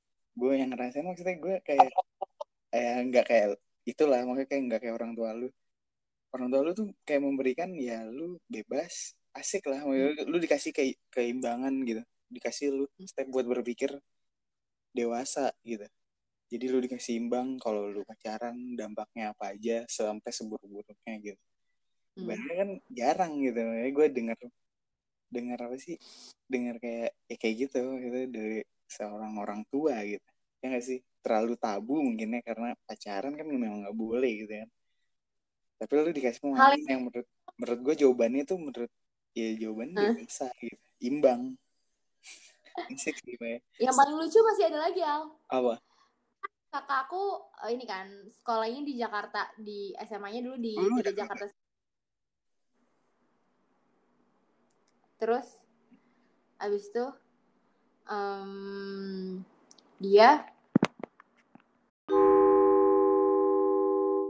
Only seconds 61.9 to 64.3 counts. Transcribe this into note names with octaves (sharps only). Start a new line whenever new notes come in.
D#4 G4 B4 G#5 C6